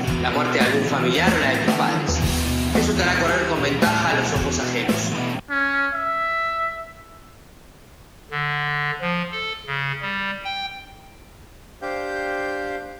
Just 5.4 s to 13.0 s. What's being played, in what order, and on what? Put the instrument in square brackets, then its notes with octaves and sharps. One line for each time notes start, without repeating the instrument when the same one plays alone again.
[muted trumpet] C#4
E5
[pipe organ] D3
F3
A4
C#3
G3
G5
[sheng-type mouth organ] D4 G4 C5 F5 G5 G6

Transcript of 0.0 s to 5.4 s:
la muerte de algún familiar o la de tus padres. Eso te hará correr con ventaja a los ojos ajenos.